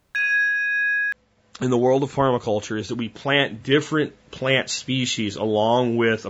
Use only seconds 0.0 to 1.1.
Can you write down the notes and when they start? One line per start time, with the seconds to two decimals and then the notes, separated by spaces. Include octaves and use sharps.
0.15 G#6 D#7